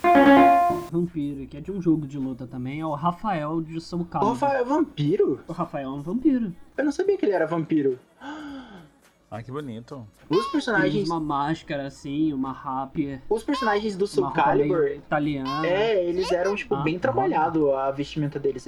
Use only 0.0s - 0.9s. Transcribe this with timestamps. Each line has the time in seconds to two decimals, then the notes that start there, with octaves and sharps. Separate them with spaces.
0.04 F4
0.15 C#4
0.26 C#4
0.37 F4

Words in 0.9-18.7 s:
vampiro, que é de um jogo de luta também, é o Rafael de Soul O Calibur. Rafael é vampiro? O Rafael é um vampiro. Eu não sabia que ele era vampiro. Ai, que bonito. Os personagens. uma máscara assim, uma rapier, Os personagens do Soul Calibur. italiana. É, eles eram, tipo, Ah, bem trabalhado a vestimenta deles.